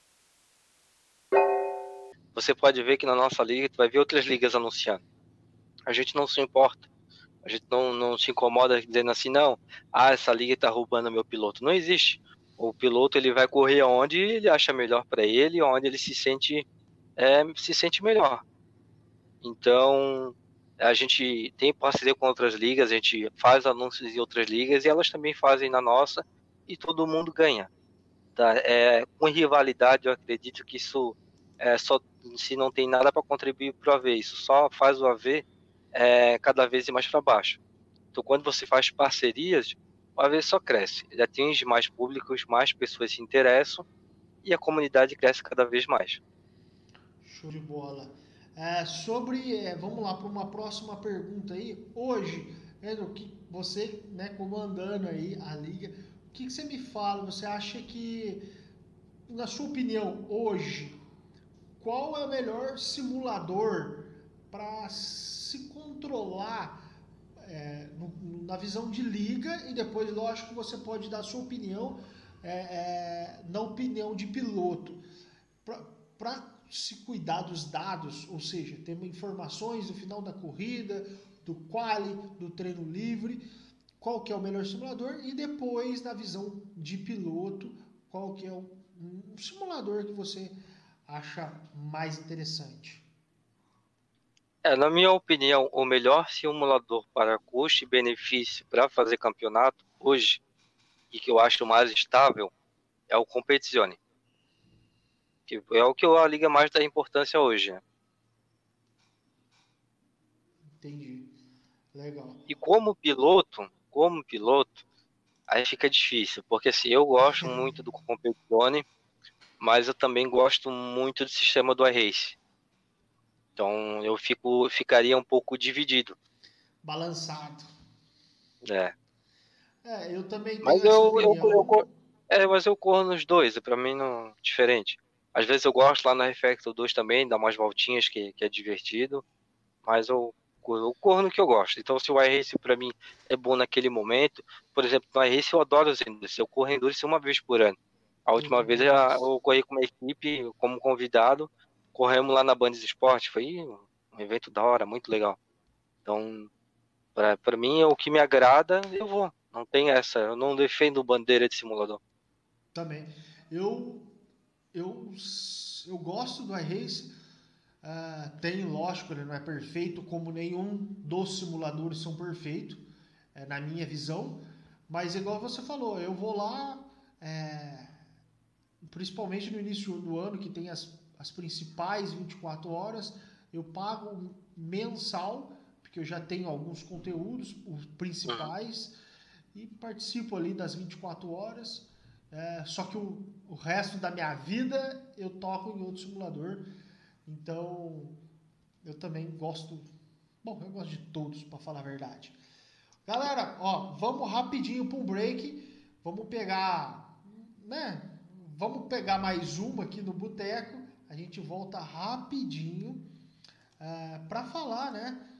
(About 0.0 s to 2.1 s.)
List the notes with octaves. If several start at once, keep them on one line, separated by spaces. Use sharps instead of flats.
G4 C5 C#5 E5 F#5 A5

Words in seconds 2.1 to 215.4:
Você pode ver que na nossa liga, tu vai ver outras ligas anunciando. A gente não se importa. A gente não, não se incomoda dizendo assim, não, ah, essa liga está roubando meu piloto. Não existe. O piloto ele vai correr onde ele acha melhor para ele, onde ele se sente é, se sente melhor. Então, a gente tem parceria com outras ligas, a gente faz anúncios em outras ligas e elas também fazem na nossa e todo mundo ganha. Tá? É, com rivalidade, eu acredito que isso é só se não tem nada para contribuir para o AV, isso só faz o AV é, cada vez mais para baixo. Então, quando você faz parcerias, o AV só cresce, ele atinge mais públicos, mais pessoas se interessam e a comunidade cresce cada vez mais. Show de bola. É, sobre, é, vamos lá para uma próxima pergunta aí. Hoje, Pedro, que você, né, comandando aí a liga, o que, que você me fala? Você acha que, na sua opinião, hoje, qual é o melhor simulador para se controlar é, no, na visão de liga e depois, lógico, você pode dar a sua opinião é, é, na opinião de piloto. Para se cuidar dos dados, ou seja, ter informações do final da corrida, do quali, do treino livre, qual que é o melhor simulador e depois na visão de piloto, qual que é o um simulador que você acha mais interessante. É, na minha opinião, o melhor simulador para custo e benefício para fazer campeonato hoje e que eu acho mais estável é o Competizione que é o que a liga mais dá importância hoje. Né? Entendi. Legal. E como piloto, como piloto, aí fica difícil, porque assim, eu gosto muito do Competizione, mas eu também gosto muito do sistema do iRace. Então eu fico, ficaria um pouco dividido. Balançado. É. É, eu também mas eu, eu, eu, eu, é, mas eu corro nos dois, para mim não diferente. Às vezes eu gosto lá na Refactor 2 também, dá umas voltinhas que, que é divertido, mas eu, eu corro no que eu gosto. Então, se o iRace para mim é bom naquele momento, por exemplo, no iRace eu adoro os Endurance, eu corro Endurance uma vez por ano. A última uhum. vez eu, corri com uma equipe, como convidado, corremos lá na Bandes Esporte, foi um evento da hora, muito legal. Então, para mim, o que me agrada, eu vou. Não tem essa, eu não defendo bandeira de simulador. Também. Eu eu, eu gosto do iRace. Uh, tem, lógico, ele não é perfeito, como nenhum dos simuladores são perfeitos, é, na minha visão. Mas, igual você falou, eu vou lá, é, principalmente no início do ano, que tem as, as principais 24 horas, eu pago mensal, porque eu já tenho alguns conteúdos, os principais, e participo ali das 24 horas. É, só que o, o resto da minha vida eu toco em outro simulador. Então eu também gosto. Bom, eu gosto de todos, para falar a verdade. Galera, ó, vamos rapidinho para um break. Vamos pegar, né? Vamos pegar mais uma aqui no boteco. A gente volta rapidinho é, para falar, né?